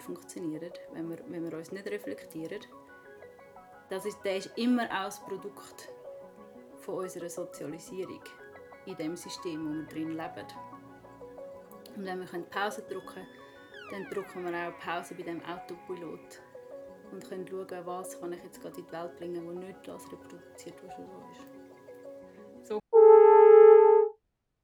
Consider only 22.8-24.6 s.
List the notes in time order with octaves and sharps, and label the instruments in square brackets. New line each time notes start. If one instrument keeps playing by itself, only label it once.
[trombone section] G#4 A4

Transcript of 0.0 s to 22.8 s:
funktionieren, wenn wir, wenn wir uns nicht reflektieren, das ist, der ist immer auch das Produkt von unserer Sozialisierung in dem System, wo wir drin leben. Und wenn wir Pause drücken können, dann drücken wir auch Pause bei dem Autopilot und können schauen, was kann ich jetzt gerade in die Welt bringen, wo nicht das reproduziert, was schon so ist. So